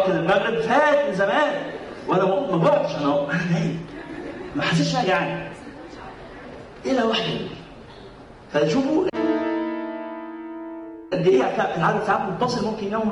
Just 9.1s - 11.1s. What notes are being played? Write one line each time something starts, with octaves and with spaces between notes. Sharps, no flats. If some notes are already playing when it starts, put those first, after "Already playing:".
A#3 D#4 E4 A4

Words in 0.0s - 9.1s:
كان المغرب فات من زمان. وأنا ما جوعتش أنا نايم ما حسيتش أنا جعان إلى واحدة فشوفوا